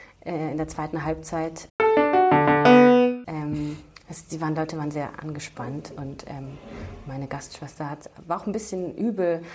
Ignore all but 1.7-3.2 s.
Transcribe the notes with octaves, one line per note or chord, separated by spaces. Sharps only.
A4
D4
F#4
D3
D3
B3